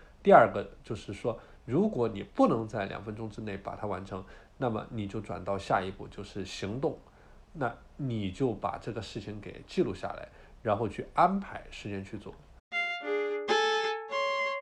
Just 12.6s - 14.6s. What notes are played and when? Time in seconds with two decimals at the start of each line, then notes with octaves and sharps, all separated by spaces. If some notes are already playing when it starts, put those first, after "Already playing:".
12.72 F5
13.02 D4 G#4
13.48 A4 G#5
14.09 C#5 C6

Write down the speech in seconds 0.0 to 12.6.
第二个就是说，如果你不能在两分钟之内把它完成，那么你就转到下一步，就是行动。那你就把这个事情给记录下来，然后去安排时间去做。